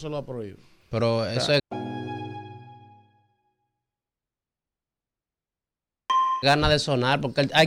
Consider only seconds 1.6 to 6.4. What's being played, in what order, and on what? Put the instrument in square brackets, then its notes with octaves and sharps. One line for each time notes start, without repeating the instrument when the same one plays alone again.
[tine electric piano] G#2 B2 [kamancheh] G#5
[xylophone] C6